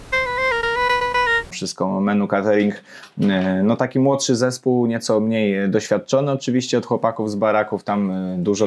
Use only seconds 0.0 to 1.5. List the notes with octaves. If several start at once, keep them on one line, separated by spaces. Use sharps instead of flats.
C5
B4
C5
A#4
A#4
B4
B4
B4
B4
A#4